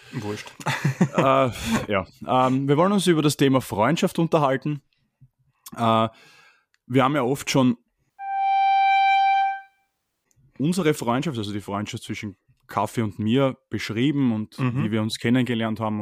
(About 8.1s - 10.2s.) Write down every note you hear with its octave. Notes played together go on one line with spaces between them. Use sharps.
G5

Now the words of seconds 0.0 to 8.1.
Wurscht. äh, ja, ähm, wir wollen uns über das Thema Freundschaft unterhalten. Äh, wir haben ja oft schon